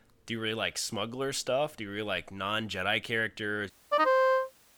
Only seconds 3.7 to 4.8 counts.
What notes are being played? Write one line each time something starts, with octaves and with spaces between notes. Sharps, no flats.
D5
D#4
C5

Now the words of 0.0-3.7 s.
do you really like smuggler stuff? Do you really like non Jedi characters?